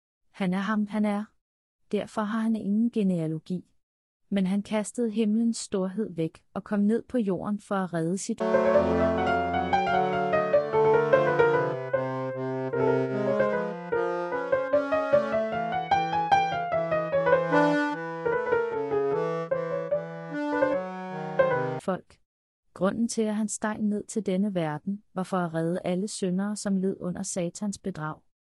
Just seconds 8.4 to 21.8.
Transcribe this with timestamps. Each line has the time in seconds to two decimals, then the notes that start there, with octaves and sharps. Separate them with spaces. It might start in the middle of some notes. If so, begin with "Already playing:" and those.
Already playing: F#3 A3
8.54 C5
8.65 C#5
8.73 F2 D5
9.00 E5
9.13 F#3 F#5
9.27 F5
9.53 F#3 F#5
9.73 G5
9.87 F5
9.94 D3 F#5
10.13 F5
10.33 A3 D#5
10.53 D5
10.73 D3 A4
10.84 A4
10.93 A#4
11.13 F3 C5
11.27 B4
11.39 A#4
11.53 C3 B4
11.92 C3 C5
12.33 C3
12.72 C3 A#4
12.80 A4
12.87 A#4
13.12 G#3
13.26 C#5
13.40 C5
13.53 F3 B4
13.92 F3 A#4
14.32 C#4 B4
14.52 C5
14.72 C#4 D5
14.92 D#5
15.12 A3 D5
15.32 E5
15.52 E3 F5
15.72 F#5
15.91 E3 G5
16.12 G#5
16.31 E3 G5
16.52 F5
16.71 E3 E5
16.91 D#5
17.12 E3 C#5
17.26 B4
17.32 C5
17.52 D4 B4
17.91 E3
18.25 A#4
18.32 A3 B4
18.46 B4
18.52 A#4
18.71 C#3 A4
18.91 G#4
19.11 E3 A4
19.51 E3 C5
19.71 C#5
19.91 E3 D5
20.31 D4
20.52 B4
20.62 C5
20.71 F#3 C#5
21.11 D#3
21.39 C5
21.51 C3 B4